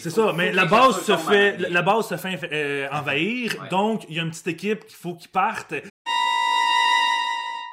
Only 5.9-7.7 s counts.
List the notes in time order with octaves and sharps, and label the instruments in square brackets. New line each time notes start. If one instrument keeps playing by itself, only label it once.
[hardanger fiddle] A#5 B5